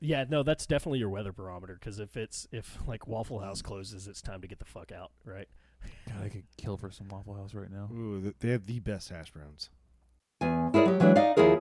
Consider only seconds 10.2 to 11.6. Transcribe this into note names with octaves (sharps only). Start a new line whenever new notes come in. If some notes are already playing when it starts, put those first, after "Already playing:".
E2 G#5
E4 G#4 A#4 C5 D5
F#3 G4
E3 F#3 G#3 D4 E4
D#4 D5 D#5 F5
D#2 F3 E4 G#4 A#4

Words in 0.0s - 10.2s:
yeah, no, that's definitely your weather barometer. Because if it's if like Waffle House closes, it's time to get the fuck out, right? God, I could kill for some Waffle House right now. Ooh, they have the best hash browns.